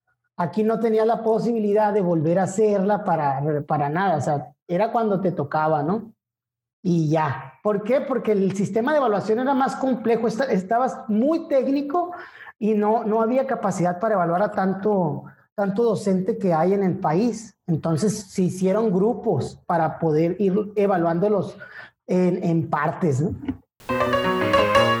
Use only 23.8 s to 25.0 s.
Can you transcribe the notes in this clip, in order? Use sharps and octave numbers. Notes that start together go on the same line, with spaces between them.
B2 C5
D5
B2
C#5
F#3
G#2
C#5
G#3 C5
A#2 C#5